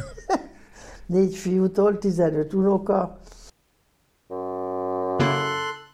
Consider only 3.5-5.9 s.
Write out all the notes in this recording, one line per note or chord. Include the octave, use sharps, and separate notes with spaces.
F#2
C#3 A#3 E4 A4 C6 F#6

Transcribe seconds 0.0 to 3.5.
négy fiútól 15 unoka,